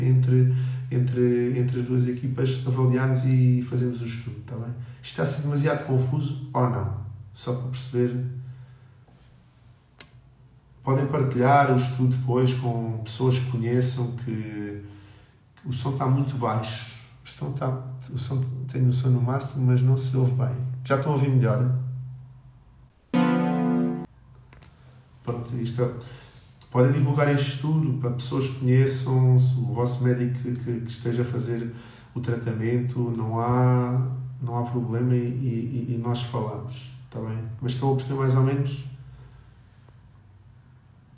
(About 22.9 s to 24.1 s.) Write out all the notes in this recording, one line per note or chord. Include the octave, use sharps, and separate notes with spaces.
D3 F3 B3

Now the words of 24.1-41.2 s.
Pronto, isto é, podem divulgar este estudo para pessoas que conheçam, o vosso médico que, que, que, esteja a fazer o tratamento, não há, não há problema e, e, e nós falamos, está bem? Mas estão a perceber mais ou menos?